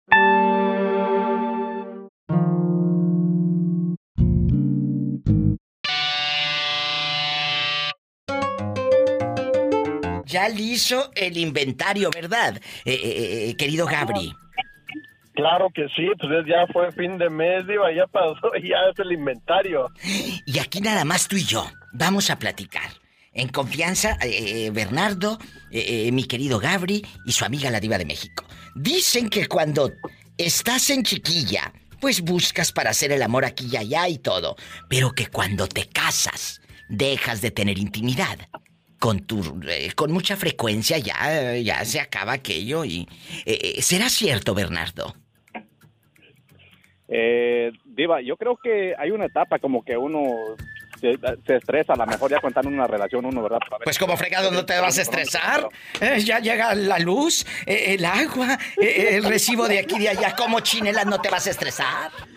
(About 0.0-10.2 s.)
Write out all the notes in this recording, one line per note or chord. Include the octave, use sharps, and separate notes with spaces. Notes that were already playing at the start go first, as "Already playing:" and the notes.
G3 A#3 A5
D#3 F3
F1 C#2 A#2 F3
C#3 G3 A#3 D4
A1 G#2 D#3
D5 F#5
C#4
C#5
G#2
C4
D4
D4
A#2
C4
D4
A4
D#3
F2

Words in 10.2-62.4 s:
ya le hizo el inventario, ¿verdad? Eh, eh, eh, querido Gabri. Claro que sí, pues ya fue fin de mes, diva, ya pasó, ya es el inventario. Y aquí nada más tú y yo. Vamos a platicar. En confianza, eh, eh, Bernardo, eh, eh, mi querido Gabri y su amiga la diva de México. Dicen que cuando estás en chiquilla, pues buscas para hacer el amor aquí y allá y todo. Pero que cuando te casas, dejas de tener intimidad. Con, tu, eh, con mucha frecuencia ya, ya se acaba aquello y... eh, eh, ¿Será cierto, Bernardo? Eh, Diva, yo creo que hay una etapa como que uno se, se estresa, a lo mejor ya cuentan una relación uno, ¿verdad? Pues como fregado no te vas a estresar. Eh, ya llega la luz, eh, el agua, eh, el recibo de aquí y de allá. Como chinelas no te vas a estresar.